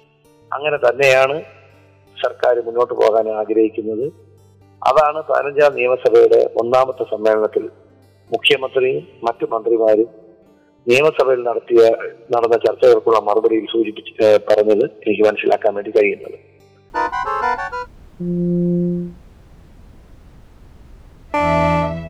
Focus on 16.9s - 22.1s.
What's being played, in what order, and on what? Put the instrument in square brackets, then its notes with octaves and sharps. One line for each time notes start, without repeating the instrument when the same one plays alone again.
[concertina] D#4 F4 A#4 B4 A5 F#6
F#5 G5 B5 C6
G#4 A4 C5 C#5
B3 A#4 B4 F5 A5 F#6
C#5 F#5 G5 A5
B4 F6
[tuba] F3
[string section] E2 E3 E5 [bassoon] D4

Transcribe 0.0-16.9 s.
അങ്ങനെ തന്നെയാണ് സർക്കാർ മുന്നോട്ട് പോകാൻ ആഗ്രഹിക്കുന്നത്. അതാണ് പതിനഞ്ചാം നിയമസഭയുടെ ഒന്നാമത്തെ സമ്മേളനത്തിൽ മുഖ്യമന്ത്രിയും മറ്റു മന്ത്രിമാരും നിയമസഭയിൽ നടത്തിയ നടന്ന ചർച്ചകൾക്കുള്ള മറുപടിയിൽ സൂചിപ്പിച്ച് പറഞ്ഞത് എനിക്ക് മനസ്സിലാക്കാൻ വേണ്ടി കഴിയുന്നത്.